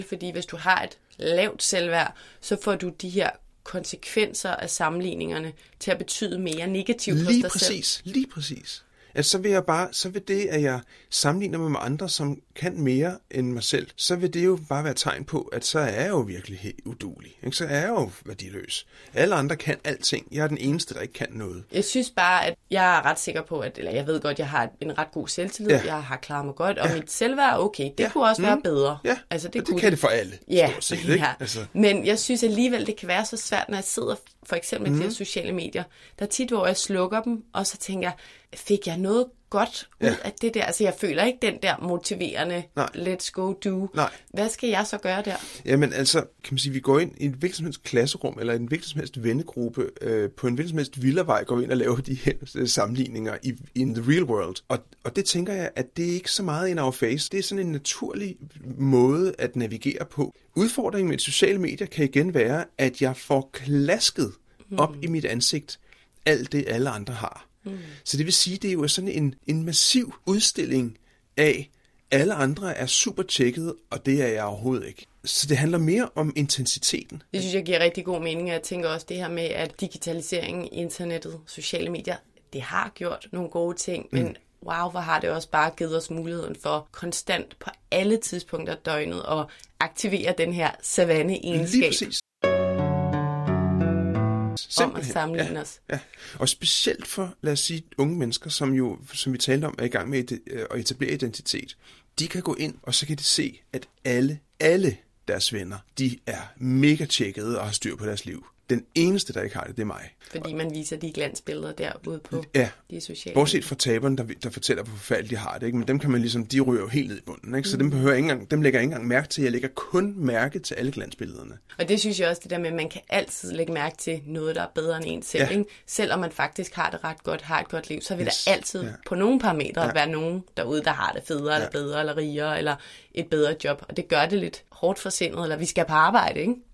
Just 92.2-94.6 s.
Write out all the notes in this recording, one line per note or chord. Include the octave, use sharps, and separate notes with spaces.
F#2 C#5
D3
D3
F#2
E3
A2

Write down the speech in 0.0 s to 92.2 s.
Fordi hvis du har et lavt selvværd, så får du de her konsekvenser af sammenligningerne til at betyde mere negativt lige hos dig præcis, selv. Lige præcis. Altså, så vil jeg bare, så vil det, at jeg sammenligner mig med andre, som kan mere end mig selv, så vil det jo bare være tegn på, at så er jeg jo virkelig helt udulig. Ikke? Så er jeg jo værdiløs. Alle andre kan alting. Jeg er den eneste, der ikke kan noget. Jeg synes bare, at jeg er ret sikker på, at eller jeg ved godt, at jeg har en ret god selvtillid. Ja. Jeg har klaret mig godt, og ja. mit selvværd er okay. Det ja. kunne også mm. være bedre. Ja, altså, det, det kan det for alle. Ja, set, ikke? ja. Altså. men jeg synes alligevel, det kan være så svært, når jeg sidder for eksempel mm. de her sociale medier. Der er tit, hvor jeg slukker dem, og så tænker jeg, fik jeg noget godt ud ja. af det der? Altså, jeg føler ikke den der motiverende, Nej. let's go do. Nej. Hvad skal jeg så gøre der? Jamen, altså, kan man sige, vi går ind i en som helst klasserum, eller en hvilket som helst vennegruppe, øh, på en hvilket som helst villavej, går vi ind og laver de her øh, sammenligninger i in the real world. Og, og det tænker jeg, at det er ikke så meget in our face. Det er sådan en naturlig måde at navigere på. Udfordringen med sociale medier kan igen være, at jeg får klasket op mm. i mit ansigt alt det, alle andre har. Mm. Så det vil sige, det er jo sådan en, en massiv udstilling af, alle andre er super tjekket, og det er jeg overhovedet ikke. Så det handler mere om intensiteten. Det synes jeg giver rigtig god mening. Jeg tænker også det her med, at digitaliseringen, internettet, sociale medier, det har gjort nogle gode ting, mm. Wow, hvor har det også bare givet os muligheden for konstant på alle tidspunkter af døgnet at aktivere den her savanne-egenskab